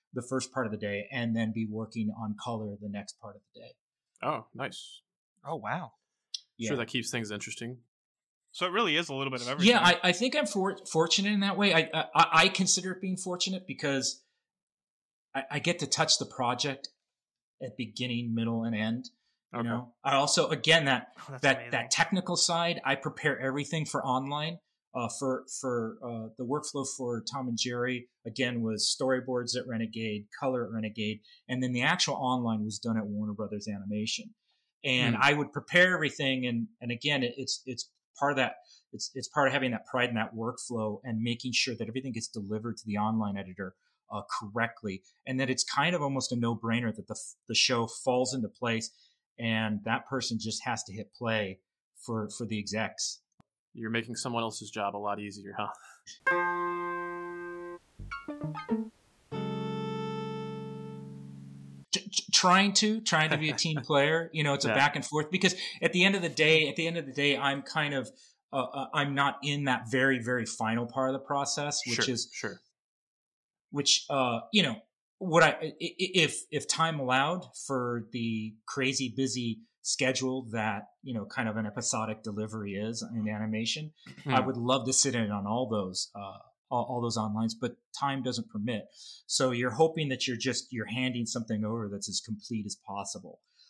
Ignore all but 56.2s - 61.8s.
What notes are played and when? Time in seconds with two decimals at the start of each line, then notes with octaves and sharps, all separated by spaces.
56.27 F3 C5
57.99 G1
58.11 C#6 E6 F6 C#7
58.28 D4 D5
58.41 D#3 D4
58.55 G#5 A5 D#6 G6 C7
58.69 A3 A#3 A4 A#4
59.32 C#3 F#3 G#3 A4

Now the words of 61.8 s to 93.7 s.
Trying to trying to be a team player. You know, it's Yeah. a back and forth because at the end of the day, at the end of the day, I'm kind of uh, uh, I'm not in that very very final part of the process, which sure, is sure. which uh you know what I if if time allowed for the crazy busy schedule that you know kind of an episodic delivery is in animation, I Hmm. would love to sit in on all those uh all, all those onlines, but time doesn't permit. So you're hoping that you're just you're handing something over that's as complete as possible.